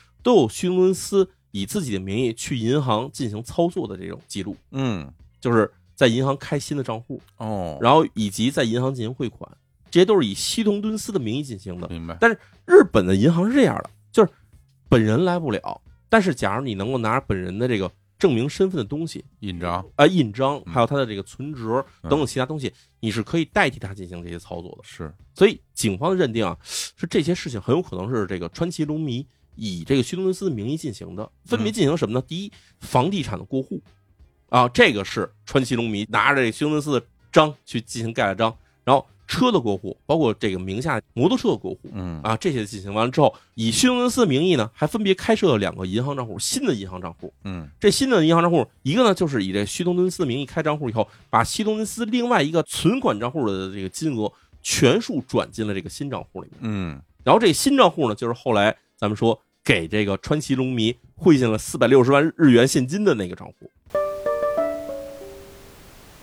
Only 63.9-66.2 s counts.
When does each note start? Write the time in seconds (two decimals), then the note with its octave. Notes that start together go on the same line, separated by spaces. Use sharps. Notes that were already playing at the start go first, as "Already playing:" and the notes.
63.95 G4 D5
64.26 A#4 D5
64.43 D5
64.58 D4 E5
64.89 C#5
65.21 G4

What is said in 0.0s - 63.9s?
都有徐东敦司以自己的名义去银行进行操作的这种记录。嗯就是在银行开新的账户，哦，然后以及在银行进行汇款，这些都是以西东敦斯的名义进行的。明白。但是日本的银行是这样的，就是本人来不了，但是假如你能够拿本人的这个证明身份的东西，印章，啊、印章，嗯。还有他的这个存折嗯。等等其他东西，你是可以代替他进行这些操作的。是，所以警方的认定啊，是这些事情很有可能是这个川崎龙迷以这个须东伦斯的名义进行的，分别进行什么呢？第一，房地产的过户，啊，这个是川崎龙迷拿着这个须东伦斯的章去进行盖了章，然后车的过户，包括这个名下摩托车的过户。嗯啊，这些进行完了之后，以须东敦司的名义呢，还分别开设了两个银行账户，新的银行账户。嗯这新的银行账户，一个呢就是以这须东敦司的名义开账户以后，把须东敦司另外一个存款账户的这个金额全数转进了这个新账户里面。嗯然后这新账户呢，就是后来咱们说给这个川崎龙迷汇进了四百六十万日元现金的那个账户。